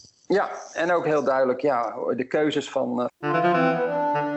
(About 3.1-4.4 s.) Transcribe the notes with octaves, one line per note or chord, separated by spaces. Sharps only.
D3 F4
E3
F3
E3 C4
B3
D4
D3